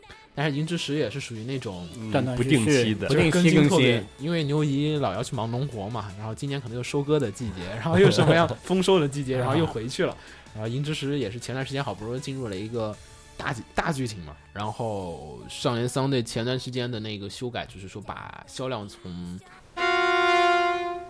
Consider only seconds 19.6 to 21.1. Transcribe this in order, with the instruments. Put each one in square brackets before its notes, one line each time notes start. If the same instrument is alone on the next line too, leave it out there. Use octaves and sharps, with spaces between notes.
[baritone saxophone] F4 [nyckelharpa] F#4 F5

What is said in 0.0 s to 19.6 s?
但是银之石也是属于那种。不定期的不定期更新因为牛姨老要去忙农活嘛，然后今年可能又收割的季节， 然后又什么样 丰收的季节，然后又回去了。然后银之石也是前段时间好不容易进入了一个大剧大剧情嘛，然后少年桑队前段时间的那个修改，就是说把销量从